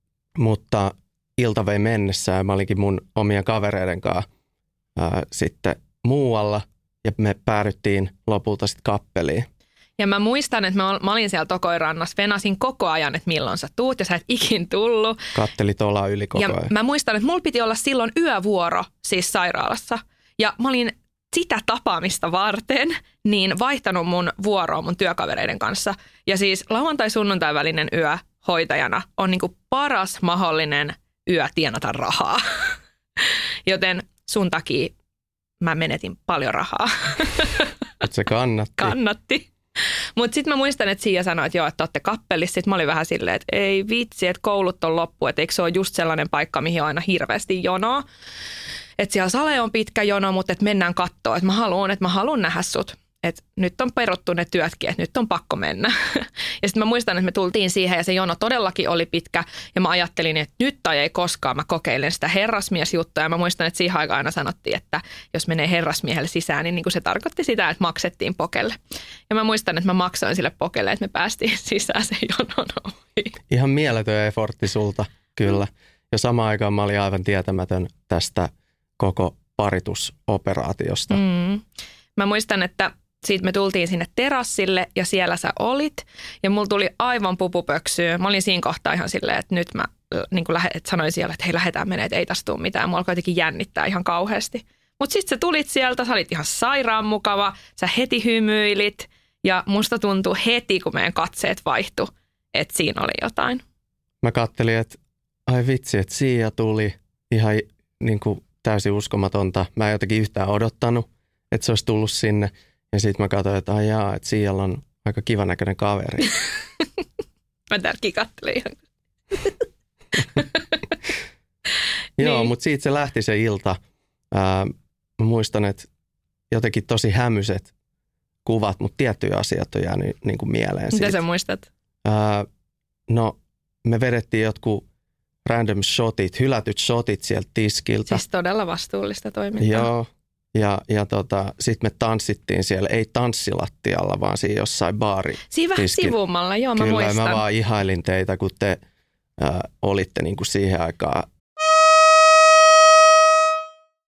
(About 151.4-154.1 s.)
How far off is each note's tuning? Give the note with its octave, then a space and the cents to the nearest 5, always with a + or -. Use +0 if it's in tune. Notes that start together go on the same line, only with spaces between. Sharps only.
D#5 +35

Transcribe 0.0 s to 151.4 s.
mutta ilta vei mennessä ja mä olinkin mun omien kavereiden kanssa sitten muualla. Ja me päädyttiin lopulta sitten kappeliin. Ja mä muistan, että mä, mä olin siellä Tokoirannassa, venasin koko ajan, että milloin sä tuut ja sä et ikin tullut. Kattelit olaa yli koko ja ajan. mä muistan, että mulla piti olla silloin yövuoro siis sairaalassa. Ja mä olin sitä tapaamista varten niin vaihtanut mun vuoroa mun työkavereiden kanssa. Ja siis lauantai-sunnuntai välinen yö hoitajana on niinku paras mahdollinen yö tienata rahaa. Joten sun takia mä menetin paljon rahaa. Että se kannatti. Kannatti. Mutta sitten mä muistan, että Siia sanoi, että joo, että olette kappelissa. Sitten mä olin vähän silleen, että ei vitsi, että koulut on loppu. Että eikö se ole just sellainen paikka, mihin on aina hirveästi jonoa. Että siellä sale on pitkä jono, mutta että mennään kattoon. Että mä haluan, että mä haluan nähdä sut. Että nyt on peruttu ne työtkin, että nyt on pakko mennä. Ja sitten mä muistan, että me tultiin siihen ja se jono todellakin oli pitkä. Ja mä ajattelin, että nyt tai ei koskaan mä kokeilen sitä herrasmiesjuttua. Ja mä muistan, että siihen aikaan aina sanottiin, että jos menee herrasmiehelle sisään, niin, niin kuin se tarkoitti sitä, että maksettiin pokelle. Ja mä muistan, että mä maksoin sille pokelle, että me päästiin sisään sen jonon ohi. Ihan mieletön effortti sulta, kyllä. Ja samaan aikaan mä olin aivan tietämätön tästä koko paritusoperaatiosta. Mm. Mä muistan, että siitä me tultiin sinne terassille ja siellä sä olit. Ja mulla tuli aivan pupupöksyä. Mä olin siinä kohtaa ihan silleen, että nyt mä niin kuin lähe, että sanoin siellä, että hei lähdetään menee, että ei tästä tule mitään. Mua alkoi jotenkin jännittää ihan kauheasti. Mutta sitten sä tulit sieltä, sä olit ihan sairaan mukava, sä heti hymyilit. Ja musta tuntui heti, kun meidän katseet vaihtu, että siinä oli jotain. Mä kattelin, että ai vitsi, että Siia tuli ihan niin kuin täysin uskomatonta. Mä en jotenkin yhtään odottanut, että se olisi tullut sinne. Ja sitten mä katsoin, että ai jaa, että Siijalla on aika kivan näköinen kaveri. Mä tälläkin kattelin ihan. Joo, Niin. mutta siitä se lähti se ilta. Ää, mä muistan, että jotenkin tosi hämyset kuvat, mutta tiettyjä asiat on jäänyt niin kuin mieleen. Mitä siitä. sä muistat? Ää, no, me vedettiin jotkut random shotit, hylätyt shotit sieltä tiskiltä. Siis todella vastuullista toimintaa. Joo, ja, ja tota, sitten me tanssittiin siellä, ei tanssilattialla, vaan siinä jossain baari. Siinä vähän Tiskin. sivummalla, joo mä Kyllä, muistan. mä vaan ihailin teitä, kun te ää, olitte niin kuin siihen aikaan